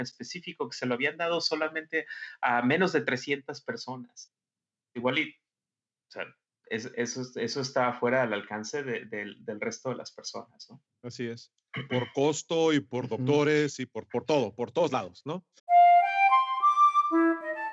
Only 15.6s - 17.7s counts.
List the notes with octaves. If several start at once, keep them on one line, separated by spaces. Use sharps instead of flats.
F5
G5
C6
D6
E4
D#5
A5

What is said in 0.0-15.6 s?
específico que se lo habían dado solamente a menos de 300 personas. Igual y, o sea, eso, eso está fuera del alcance del resto de las personas, ¿no? Así es. Por costo y por doctores y por, por todo, por todos lados, ¿no?